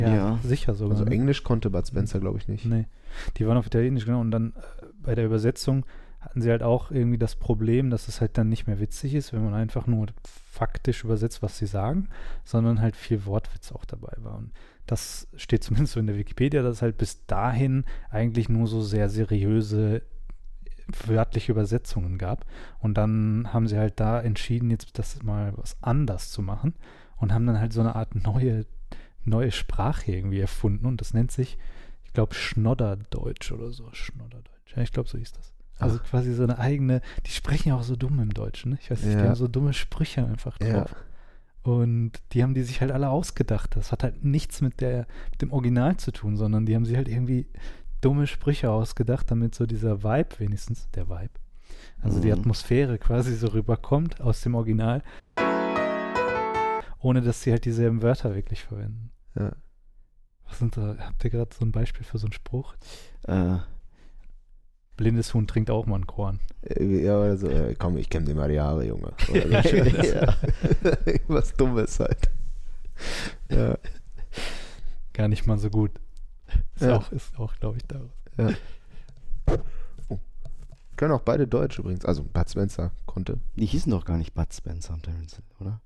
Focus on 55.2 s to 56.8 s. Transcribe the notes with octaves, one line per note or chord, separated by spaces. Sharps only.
F#3 A3 C#4 E4 B4
D#5
B4
B4
A4
A4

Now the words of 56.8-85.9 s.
ohne dass sie halt dieselben Wörter wirklich verwenden. Ja. Was sind da, habt ihr gerade so ein Beispiel für so einen Spruch? Äh, Blindes Huhn trinkt auch mal ein Korn. Äh, Ja, oder so, äh, komm, ich kenne die Haare, Junge. Oder so. Ja. Was Dummes halt. Ja, Gar nicht mal so gut. Ist Ja. auch, ist auch glaube ich, daraus. ja. Oh. Können auch beide Deutsch übrigens. Also Bud Spencer konnte. die hießen doch gar nicht Bud Spencer und Terence Hill, oder?